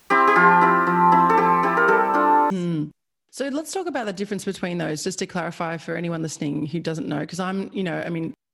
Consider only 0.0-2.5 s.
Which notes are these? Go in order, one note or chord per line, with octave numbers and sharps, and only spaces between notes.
C4 E4 G4
G4
F3 F4
C4 E4
F3
C4 E4
A4
F3 G4
C4 E4 G4
A#4
G3 A4
D4 F4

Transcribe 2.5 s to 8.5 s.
Mhm. So let's talk about the difference between those, just to clarify for anyone listening who doesn't know, because I'm, you know, I mean,